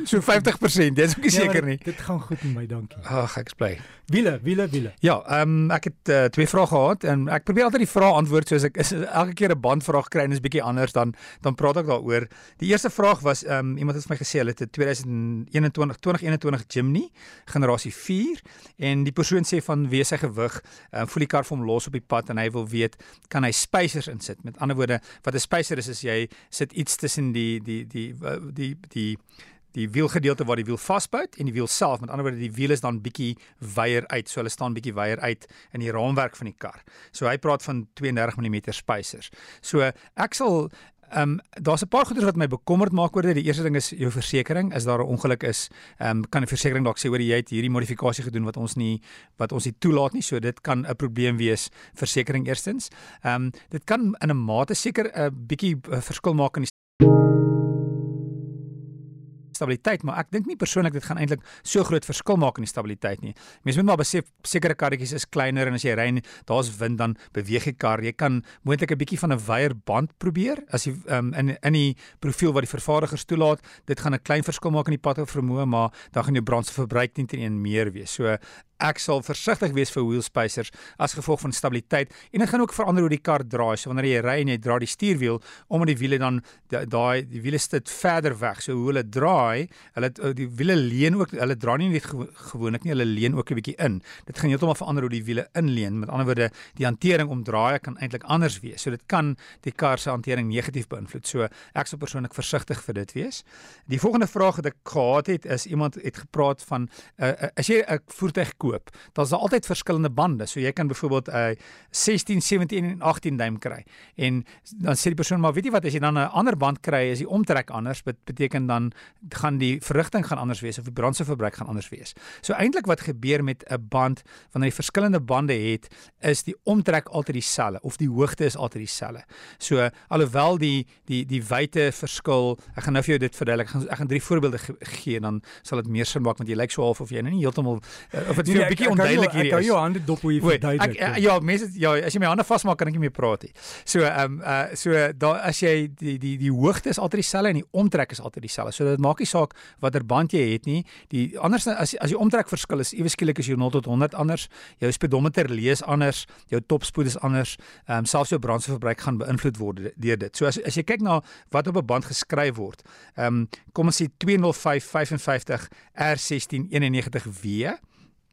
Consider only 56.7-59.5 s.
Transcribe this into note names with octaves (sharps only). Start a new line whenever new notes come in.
C3 D#3 D4 D#4 G#4 A#4